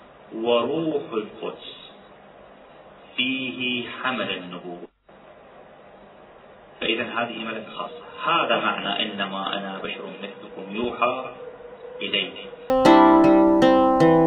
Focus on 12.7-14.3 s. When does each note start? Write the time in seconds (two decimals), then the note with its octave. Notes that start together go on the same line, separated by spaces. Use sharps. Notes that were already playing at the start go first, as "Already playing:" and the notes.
Already playing: C4
12.85 G3 D4 E4
13.24 G3
13.62 C4
14.00 E3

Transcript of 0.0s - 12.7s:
وروح القدس. فيه حمل النبوة. فإذا هذه ملكة خاصة. هذا معنى إنما أنا بشر مثلكم يوحى إلي.